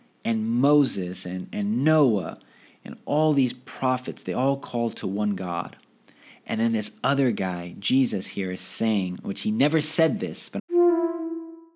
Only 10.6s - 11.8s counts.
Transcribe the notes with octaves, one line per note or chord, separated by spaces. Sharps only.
F4
E4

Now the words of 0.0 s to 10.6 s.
And Moses and, and Noah and all these prophets, they all call to one God. And then this other guy, Jesus, here is saying, which he never said this, but